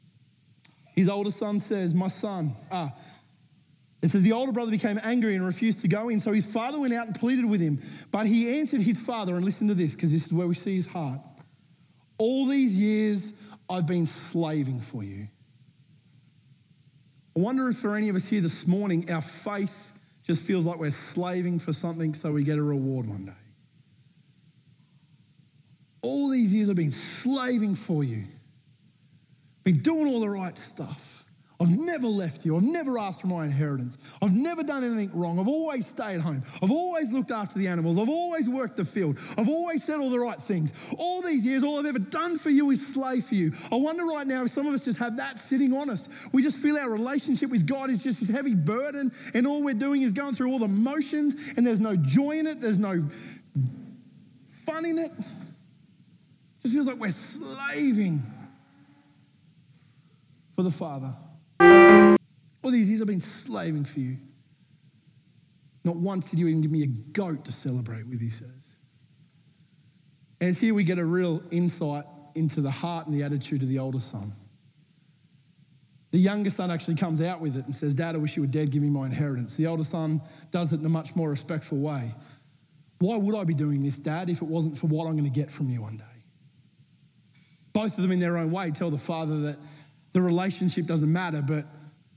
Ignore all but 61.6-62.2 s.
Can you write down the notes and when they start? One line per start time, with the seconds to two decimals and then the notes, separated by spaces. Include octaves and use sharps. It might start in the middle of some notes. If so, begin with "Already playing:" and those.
Already playing: F3 G4
61.70 G3
61.88 G#3